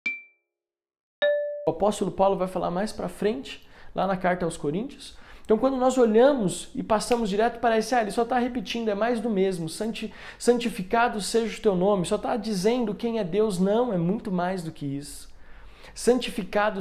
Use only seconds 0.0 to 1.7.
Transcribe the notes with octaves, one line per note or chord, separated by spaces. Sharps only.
D7
D5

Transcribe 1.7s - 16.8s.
apóstolo Paulo vai falar mais para frente, lá na carta aos Coríntios. Então, quando nós olhamos e passamos direto, parece, ah, ele só está repetindo, é mais do mesmo, santificado seja o teu nome, só está dizendo quem é Deus. Não, é muito mais do que isso. Santificado